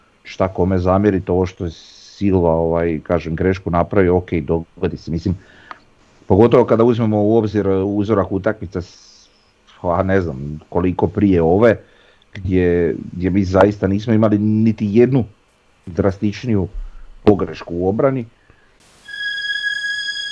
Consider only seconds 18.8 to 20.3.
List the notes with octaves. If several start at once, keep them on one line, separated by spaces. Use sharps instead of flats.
G#6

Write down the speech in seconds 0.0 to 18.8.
šta kome zamjeriti, ovo što Silva, ovaj, kažem, grešku napravio, ok, dogodi se, mislim, pogotovo kada uzmemo u obzir uzorak utakmica, a ne znam koliko prije ove, gdje, gdje mi zaista nismo imali niti jednu drastičniju pogrešku u obrani,